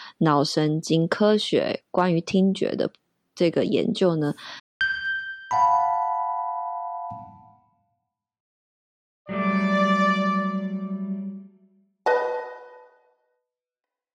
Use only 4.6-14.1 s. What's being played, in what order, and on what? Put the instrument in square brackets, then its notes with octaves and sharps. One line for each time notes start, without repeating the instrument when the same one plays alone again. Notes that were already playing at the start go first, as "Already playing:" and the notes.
[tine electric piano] G6
F5 F#5 A5 B5
[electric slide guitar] F#3 G3 A3 [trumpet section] D5
[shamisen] B4 D#5 A5